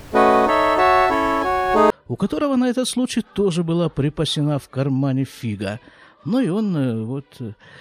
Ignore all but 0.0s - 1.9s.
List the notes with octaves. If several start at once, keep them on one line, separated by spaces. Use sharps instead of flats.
A3 C#4 F#4 B4 D#5
D#4 A4 C#5 E5
F#4 C#5 E5 A5
C#4 E4 A4 C#5
F#4 C#5 G#5
A3 D#4 G#4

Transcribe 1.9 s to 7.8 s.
у которого на этот случай тоже была припасена в кармане фига– ну и он э, вот, э,